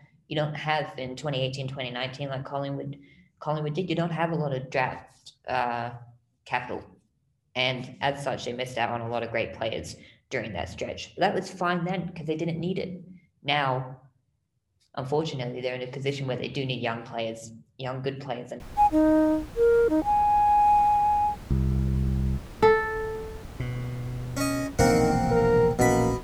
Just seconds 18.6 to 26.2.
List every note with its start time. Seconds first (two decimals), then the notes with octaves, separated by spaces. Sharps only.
18.77 G#5
18.92 D#4
19.57 A#4
19.90 D#4
20.04 G#5
21.51 C2
22.62 A4
23.60 B2
24.37 C#4 D#5
24.79 E1 A#1 C3 D#3 A#3 C4 F#5
25.31 A#4
25.79 A#1 B2 E3 A#3 C#4 B5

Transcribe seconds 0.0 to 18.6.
you don't have in 2018, 2019, like Collingwood, Collingwood did, you don't have a lot of draft uh, capital. And as such, they missed out on a lot of great players during that stretch. But that was fine then because they didn't need it. Now, unfortunately, they're in a position where they do need young players, young good players, and